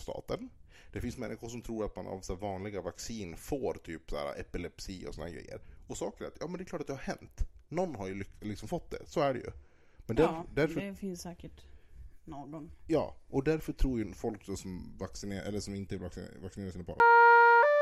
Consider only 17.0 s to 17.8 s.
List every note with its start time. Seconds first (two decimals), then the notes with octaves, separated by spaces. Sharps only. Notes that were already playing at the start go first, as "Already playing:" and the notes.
Already playing: A#4
17.62 D5